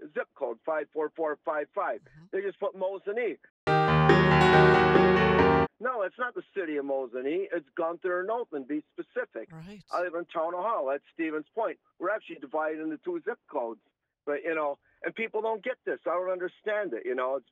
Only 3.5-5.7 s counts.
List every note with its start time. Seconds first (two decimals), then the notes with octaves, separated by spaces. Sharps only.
3.67 D#3 G4
3.88 D#2
4.09 F#3
4.31 D#2
4.41 F#4
4.53 D#3 G4
4.74 D#2 F#4
4.95 F#3 F#4
5.16 D#2 F#4 A4
5.39 F#2 G4 A#4